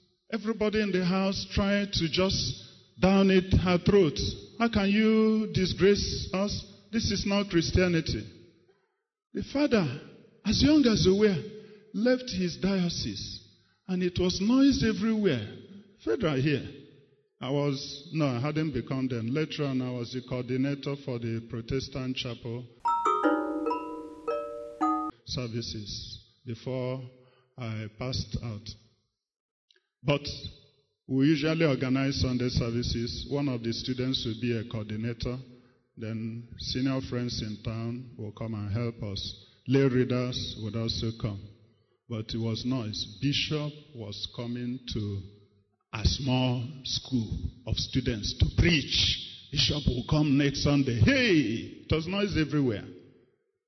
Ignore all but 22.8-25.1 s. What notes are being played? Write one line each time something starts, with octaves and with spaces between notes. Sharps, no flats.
A#5 E6
F#4 G#4 C#6 D#6 E6
D4 D#4 F4 B4 C#5 D5
A#4 B5
A#4 D5
D#4 F#5 D#6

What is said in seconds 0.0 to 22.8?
everybody in the house tried to just down it her throat. How can you disgrace us? This is not Christianity. The father, as young as we were, left his diocese and it was noise everywhere. Federal here. I was, no, I hadn't become then. Later on, I was the coordinator for the Protestant chapel